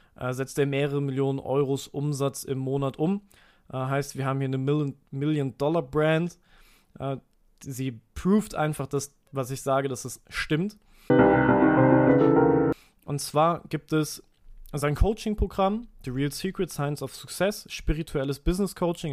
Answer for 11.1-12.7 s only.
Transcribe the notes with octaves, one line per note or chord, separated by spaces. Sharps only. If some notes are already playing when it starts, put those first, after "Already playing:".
Already playing: C3 D#3 B4
C2
C3
C2
D#3
C3 C5
D#3
C#3 B4
E3 A4
D#2 A#4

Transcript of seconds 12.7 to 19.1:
Und zwar gibt es sein Coaching-Programm, The Real Secret Science of Success, spirituelles Business Coaching.